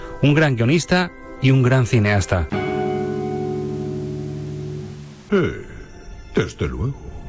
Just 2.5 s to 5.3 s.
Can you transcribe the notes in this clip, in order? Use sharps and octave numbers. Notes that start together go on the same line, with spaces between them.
D2 G#2 G#3 F#4 F#5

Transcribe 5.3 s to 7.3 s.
Eh, desde luego.